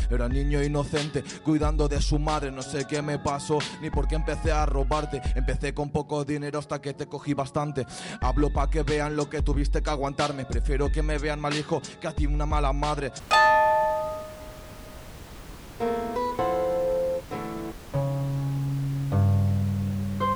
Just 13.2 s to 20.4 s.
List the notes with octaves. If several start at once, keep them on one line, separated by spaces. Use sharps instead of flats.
D#5 A5
E2 A3 A#3
B4
F2 F3 E4 A4 C5 F#5
D3 E3 F#3 A3
C#3
G2
C5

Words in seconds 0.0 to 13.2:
Era niño inocente, cuidando de su madre. No sé qué me pasó ni por qué empecé a robarte. Empecé con poco dinero hasta que te cogí bastante. Hablo pa' que vean lo que tuviste que aguantarme. Prefiero que me vean mal hijo que a ti una mala madre.